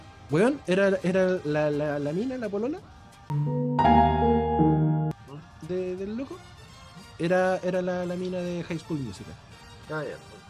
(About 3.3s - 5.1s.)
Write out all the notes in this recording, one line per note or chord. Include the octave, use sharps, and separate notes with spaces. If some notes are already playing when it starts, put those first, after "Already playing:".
Already playing: D3 A#5
B3
A#5
D#2 F5 G#5
A#3
D#3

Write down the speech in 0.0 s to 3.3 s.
Weón, era, era la, la, la mina, la polola